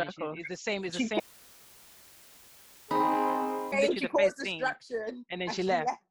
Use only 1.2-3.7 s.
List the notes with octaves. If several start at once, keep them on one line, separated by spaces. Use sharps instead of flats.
C4 D#4 G#4 B5